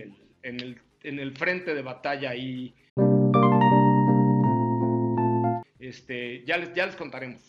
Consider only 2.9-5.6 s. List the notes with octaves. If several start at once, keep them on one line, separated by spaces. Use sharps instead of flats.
C3 G3 A#3 D4
C3 G3 A#3 D4 D6
C6
A5
A#5
C3 G3 A#3 D4
C3 G3 A#3 D4
A#2 A3 C4 F4 A#5
A#2 A3 C4 F4
A#2 A3 C4 F4 A5
F5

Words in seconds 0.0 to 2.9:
el, en el, en el frente de batalla y